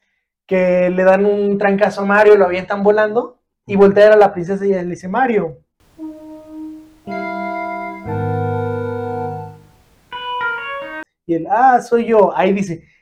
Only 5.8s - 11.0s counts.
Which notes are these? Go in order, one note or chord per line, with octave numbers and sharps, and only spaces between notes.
D#4
G3 E4 F5 C7
G#2 D#3 B3 A#4 F#5 A5
B4
A#4
C#5
D#4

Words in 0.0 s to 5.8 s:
que le dan un trancazo a Mario, lo avientan volando y voltea a la princesa y ella le dice, Mario,